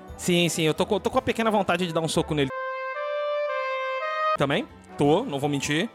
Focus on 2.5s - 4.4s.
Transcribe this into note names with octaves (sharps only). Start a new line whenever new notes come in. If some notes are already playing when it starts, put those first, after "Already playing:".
Already playing: C5
D5
C5
D#5